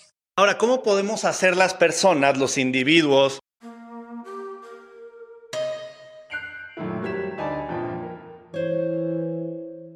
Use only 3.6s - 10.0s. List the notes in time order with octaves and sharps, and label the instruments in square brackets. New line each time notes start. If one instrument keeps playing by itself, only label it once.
[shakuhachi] A#3
G4
A#4
[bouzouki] D#5
[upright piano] F#6 G6 C7 D7 F7 F#7
F#2 A#2 D#3 A3 E4
G#1 F#3 G3 G#6 B6 E7
D2 D#4 D5 G#5 A5 B5
G1 F2 A#2 G5
A#4
[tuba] E3 [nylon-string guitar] C5 C#5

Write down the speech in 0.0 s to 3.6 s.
Ahora, ¿cómo podemos hacer las personas, los individuos,